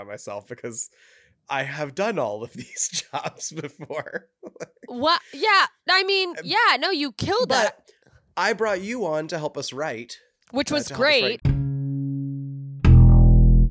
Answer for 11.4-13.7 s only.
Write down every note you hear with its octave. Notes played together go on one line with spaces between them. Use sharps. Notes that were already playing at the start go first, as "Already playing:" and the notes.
C#3 C#4
E1